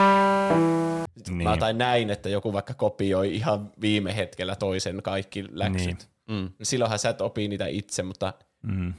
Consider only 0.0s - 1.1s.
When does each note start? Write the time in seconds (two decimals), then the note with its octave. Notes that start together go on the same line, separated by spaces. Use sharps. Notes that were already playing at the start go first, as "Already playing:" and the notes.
Already playing: G3
0.50 E3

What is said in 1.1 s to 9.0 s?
Niin. Mä tai näin, että joku vaikka kopioi ihan viime hetkellä toisen kaikki läksyt. Mm. Niin. Silloinhan sä et opi niitä itse, mutta mm.